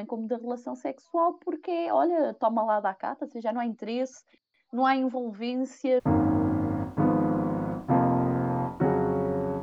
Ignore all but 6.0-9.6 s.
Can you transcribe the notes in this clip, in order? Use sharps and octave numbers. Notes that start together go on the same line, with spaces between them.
G#1 F#2 D#3 A#3
G#1 G#2 F3 B3
F1 F2 F3 A#3
F2 C#3 F#3 C#4 F#4